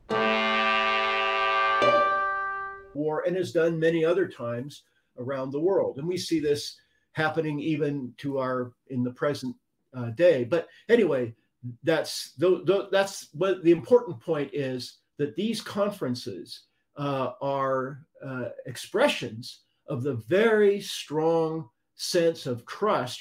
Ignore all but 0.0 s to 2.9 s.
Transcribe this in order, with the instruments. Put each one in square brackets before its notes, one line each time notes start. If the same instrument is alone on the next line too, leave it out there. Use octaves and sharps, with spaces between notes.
[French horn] A2 [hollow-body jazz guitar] A3 [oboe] G4
[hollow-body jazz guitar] D5